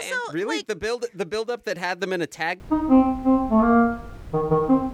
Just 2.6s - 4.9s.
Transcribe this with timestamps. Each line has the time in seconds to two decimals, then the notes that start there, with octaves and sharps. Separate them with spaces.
2.71 D#4
2.89 C4
3.25 C4
3.50 A3
3.62 A#3
4.33 D#3
4.50 D#3
4.69 C4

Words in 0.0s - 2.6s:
it's also Really, like the build the build up that had them in a tag